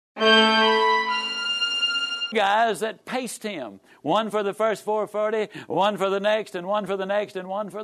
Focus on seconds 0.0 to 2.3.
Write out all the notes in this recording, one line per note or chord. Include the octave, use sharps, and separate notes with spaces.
A3 G6
B5
F6